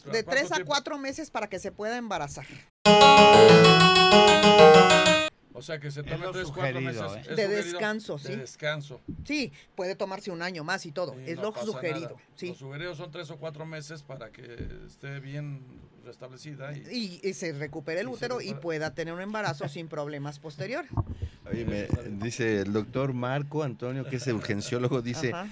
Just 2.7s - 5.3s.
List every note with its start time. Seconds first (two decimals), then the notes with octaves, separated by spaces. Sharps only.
2.86 G#3
3.01 C#4
3.17 G#3
3.33 A2
3.49 E3
3.65 F#4
3.80 F#4
3.96 F#4
4.12 G#3
4.28 D#4
4.43 G#3
4.59 D#3
4.74 F#3
4.90 D#4
5.06 D#4